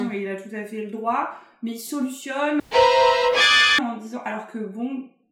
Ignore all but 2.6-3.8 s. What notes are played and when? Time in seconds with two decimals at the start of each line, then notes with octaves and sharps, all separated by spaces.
2.72 B4 C5 E5 A#5
3.36 D6 D#6 F#6 G#6 A6 C7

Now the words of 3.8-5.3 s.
en disant, alors que bon,